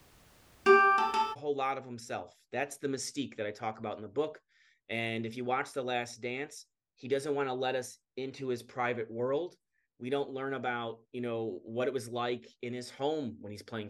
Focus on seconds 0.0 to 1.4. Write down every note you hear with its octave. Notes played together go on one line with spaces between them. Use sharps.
G4
A4
A4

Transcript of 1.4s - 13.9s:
whole lot of himself. That's the mystique that I talk about in the book. And if you watch The Last Dance, he doesn't want to let us into his private world. We don't learn about, you know, what it was like in his home when he's playing